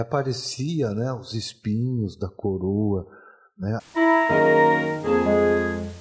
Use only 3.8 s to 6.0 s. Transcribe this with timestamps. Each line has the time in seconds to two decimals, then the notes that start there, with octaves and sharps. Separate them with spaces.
3.96 E4 A#5
4.30 F#2 D#3 A#3 G#4 A#4
5.04 F2 A#3 G#4 A4 A5
5.25 G#3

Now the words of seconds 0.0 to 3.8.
aparecia né, os espinhos da coroa, né,